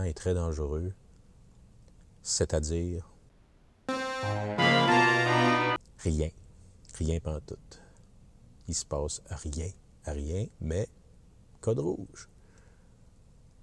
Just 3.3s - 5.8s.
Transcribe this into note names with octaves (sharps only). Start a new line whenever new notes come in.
C4
G#2
C#3 F3 G#3 A#3 F5 B5
B2 A#3 F4 A5 A#5
B3 D4 D#4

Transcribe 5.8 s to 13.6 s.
rien, rien tout. Il se passe rien, rien, mais code rouge.